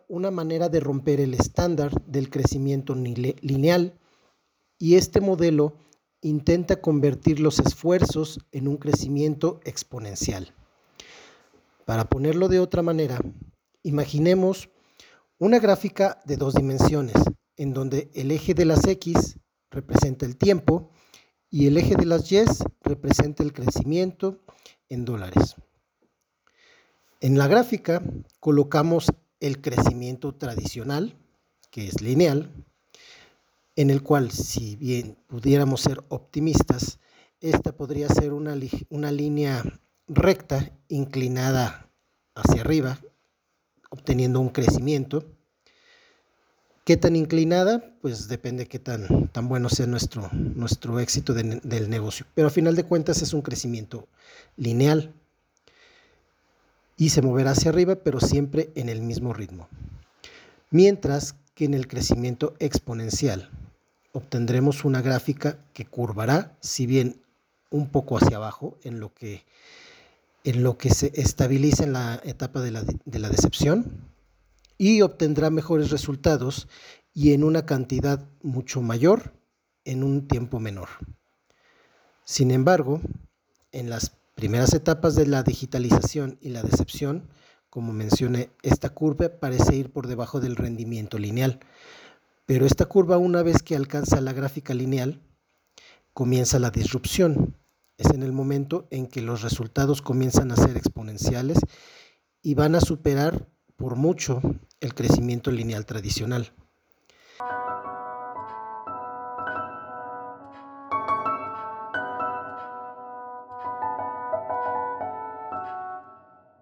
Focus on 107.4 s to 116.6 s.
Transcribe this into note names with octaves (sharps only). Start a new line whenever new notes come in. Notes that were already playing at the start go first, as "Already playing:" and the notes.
Already playing: B3 C#6
F#6
E6
B3 C#6
A3 B5
B3 E6
E6
F#6
E6
B3
C#4
A3 C#6
C#6
E6
A3
B3 F#6
E6
B3
B3
B3
B5
A5
B3 F#5
E5
B4 F#5
F#5
A5
A4 F#5
F#4 E6